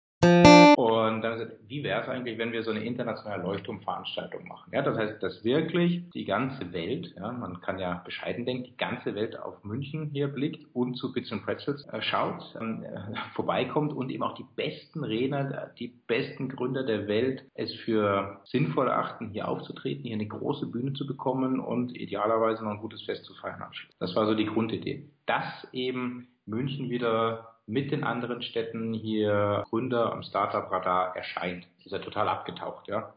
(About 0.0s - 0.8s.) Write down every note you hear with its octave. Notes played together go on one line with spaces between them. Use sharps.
F3
D4